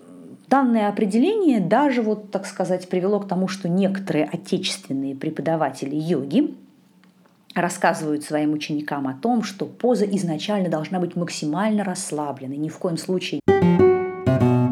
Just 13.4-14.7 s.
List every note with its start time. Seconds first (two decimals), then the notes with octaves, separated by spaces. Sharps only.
13.48 G4
13.62 F3
13.79 F#4
14.26 C3
14.40 B2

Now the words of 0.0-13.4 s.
данное определение даже, вот, так сказать, привело к тому, что некоторые отечественные преподаватели йоги рассказывают своим ученикам о том, что поза изначально должна быть максимально расслабленной, ни в коем случае